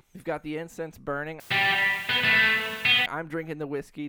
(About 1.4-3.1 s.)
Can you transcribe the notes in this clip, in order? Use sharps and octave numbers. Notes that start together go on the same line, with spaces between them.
G3
B3
A3
B3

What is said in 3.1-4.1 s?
I'm drinking the whiskey.